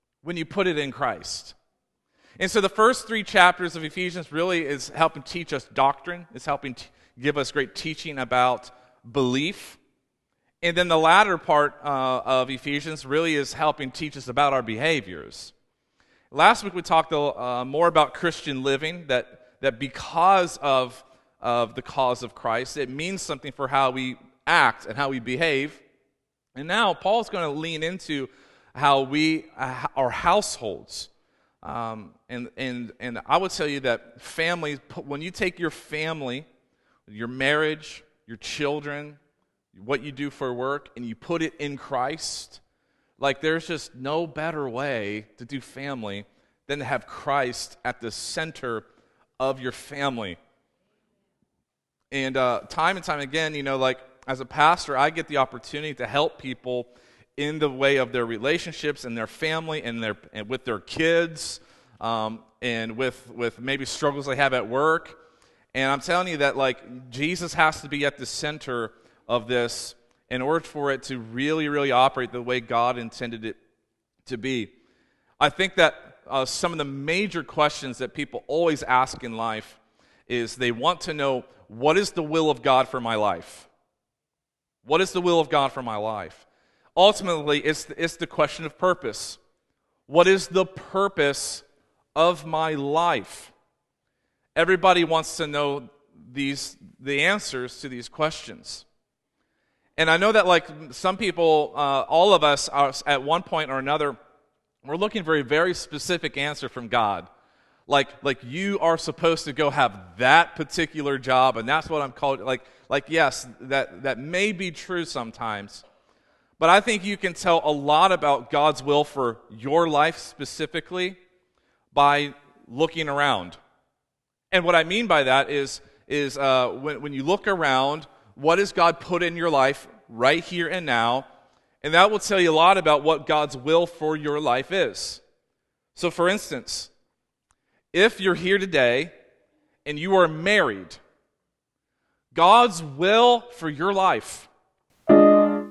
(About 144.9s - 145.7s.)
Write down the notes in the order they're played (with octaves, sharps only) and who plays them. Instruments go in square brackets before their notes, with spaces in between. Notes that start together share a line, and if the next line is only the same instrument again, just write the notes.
[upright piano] G#3 D4 F4 [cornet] D#5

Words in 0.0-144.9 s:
when you put it in Christ. And so the first three chapters of Ephesians really is helping teach us doctrine, is helping t- give us great teaching about belief. And then the latter part uh, of Ephesians really is helping teach us about our behaviors. Last week we talked uh, more about Christian living, that, that because of, of the cause of Christ, it means something for how we act and how we behave. And now Paul's going to lean into how we, uh, our households, um, and, and, and I would tell you that families, when you take your family, your marriage, your children, what you do for work, and you put it in Christ, like there's just no better way to do family than to have Christ at the center of your family. And uh, time and time again, you know, like as a pastor, I get the opportunity to help people in the way of their relationships and their family and, their, and with their kids um, and with, with maybe struggles they have at work. And I'm telling you that, like, Jesus has to be at the center of this in order for it to really, really operate the way God intended it to be. I think that uh, some of the major questions that people always ask in life is they want to know what is the will of God for my life? What is the will of God for my life? Ultimately, it's, it's the question of purpose. What is the purpose of my life? Everybody wants to know these, the answers to these questions. And I know that, like some people, uh, all of us are at one point or another, we're looking for a very specific answer from God. Like, like you are supposed to go have that particular job, and that's what I'm called. Like, like yes, that, that may be true sometimes. But I think you can tell a lot about God's will for your life specifically by looking around. And what I mean by that is, is uh, when, when you look around, what has God put in your life right here and now? And that will tell you a lot about what God's will for your life is. So, for instance, if you're here today and you are married, God's will for your life